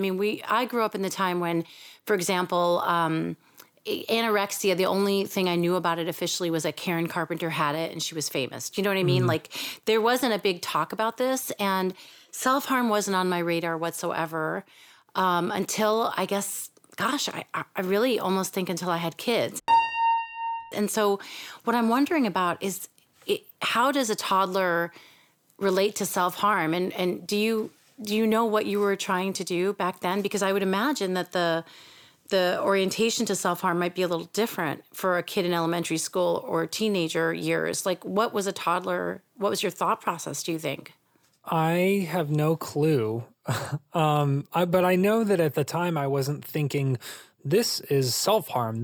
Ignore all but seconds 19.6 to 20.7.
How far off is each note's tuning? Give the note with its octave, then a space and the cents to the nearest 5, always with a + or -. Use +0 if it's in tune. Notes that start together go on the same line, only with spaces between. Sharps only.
A#5 -30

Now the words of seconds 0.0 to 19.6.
I mean, we I grew up in the time when, for example, um, anorexia. The only thing I knew about it officially was that Karen Carpenter had it, and she was famous. Do you know what I mean? Mm-hmm. Like there wasn't a big talk about this, and self harm wasn't on my radar whatsoever um, until I guess gosh, I, I really almost think until I had kids.